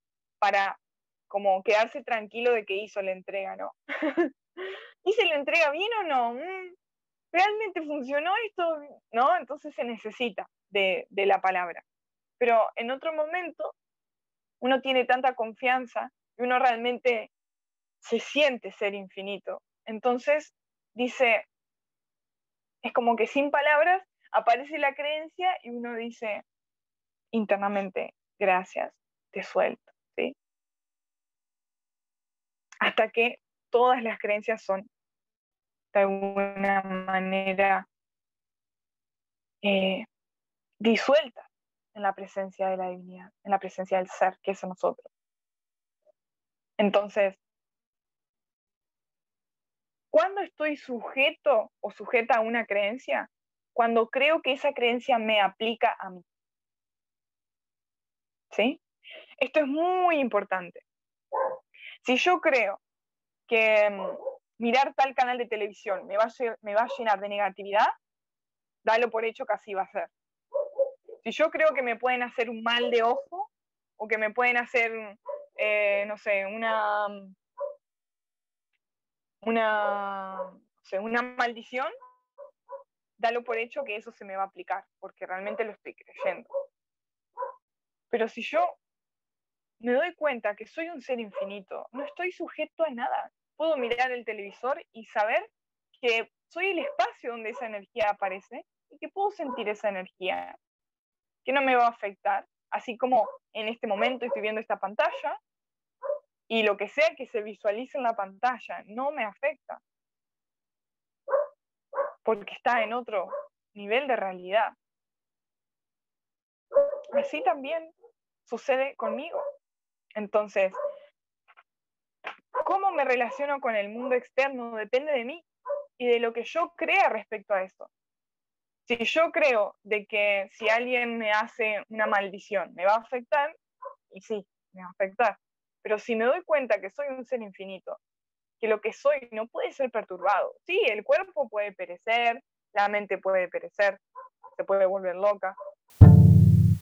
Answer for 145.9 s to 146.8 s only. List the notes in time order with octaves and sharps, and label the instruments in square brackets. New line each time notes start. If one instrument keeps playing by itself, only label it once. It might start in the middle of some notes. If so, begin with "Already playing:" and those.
[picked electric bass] F#2 A2 D3 F3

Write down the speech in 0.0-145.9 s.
para como quedarse tranquilo de que hizo la entrega, ¿no? ¿Hice la entrega bien o no? Mm, ¿Realmente funcionó esto? ¿No? Entonces se necesita de, de la palabra. Pero en otro momento uno tiene tanta confianza y uno realmente se siente ser infinito. Entonces dice, es como que sin palabras aparece la creencia y uno dice internamente, gracias, te suelto, ¿sí? Hasta que todas las creencias son de alguna manera eh, disueltas en la presencia de la divinidad, en la presencia del ser, que es nosotros. Entonces, ¿cuándo estoy sujeto o sujeta a una creencia? Cuando creo que esa creencia me aplica a mí. ¿Sí? Esto es muy importante. Si yo creo que mm, mirar tal canal de televisión me va, a, me va a llenar de negatividad, dalo por hecho que así va a ser. Si yo creo que me pueden hacer un mal de ojo o que me pueden hacer, eh, no sé, una, una, una maldición, dalo por hecho que eso se me va a aplicar, porque realmente lo estoy creyendo. Pero si yo me doy cuenta que soy un ser infinito, no estoy sujeto a nada. Puedo mirar el televisor y saber que soy el espacio donde esa energía aparece y que puedo sentir esa energía que no me va a afectar, así como en este momento estoy viendo esta pantalla y lo que sea que se visualice en la pantalla no me afecta, porque está en otro nivel de realidad. Así también sucede conmigo. Entonces, cómo me relaciono con el mundo externo depende de mí y de lo que yo crea respecto a eso. Si yo creo de que si alguien me hace una maldición me va a afectar, y sí, me va a afectar. Pero si me doy cuenta que soy un ser infinito, que lo que soy no puede ser perturbado. Sí, el cuerpo puede perecer, la mente puede perecer, se puede volver loca,